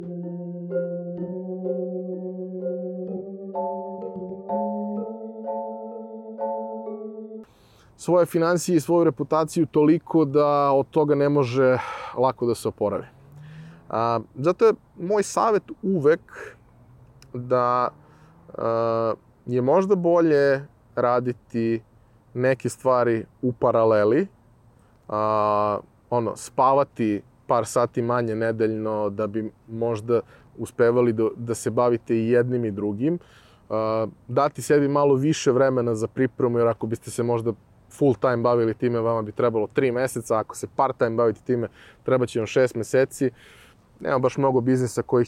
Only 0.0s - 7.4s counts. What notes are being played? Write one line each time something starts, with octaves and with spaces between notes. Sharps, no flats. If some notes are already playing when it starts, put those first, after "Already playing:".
Already playing: F3 G4 C5
E4
G4 C5
F#3 E4
G4 C5
E4
G4 C5
G3 A#4
C#5 F5 A5
G3 A#4
F#3
G3
G#3 C#5 F5 A5
A3 A#4
C#5 F5 A5
A#4
C#5 F5 A5
G#4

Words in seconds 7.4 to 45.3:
svoje financije i svoju reputaciju toliko da od toga ne može lako da se oporavi. A, zato je moj savet uvek da a, je možda bolje raditi neke stvari u paraleli, a, ono, spavati par sati manje nedeljno da bi možda uspevali da, da se bavite i jednim i drugim. Uh, dati sebi malo više vremena za pripremu, jer ako biste se možda full time bavili time, vama bi trebalo 3 meseca, ako se part time bavite time, treba će vam 6 meseci. Nema baš mnogo biznisa kojih